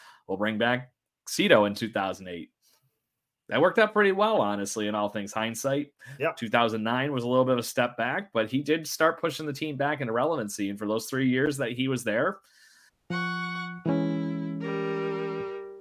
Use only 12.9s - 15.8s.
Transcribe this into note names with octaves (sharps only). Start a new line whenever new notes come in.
F3 F#5 C#6
E3 G#3 C#4 E4
G3 A#4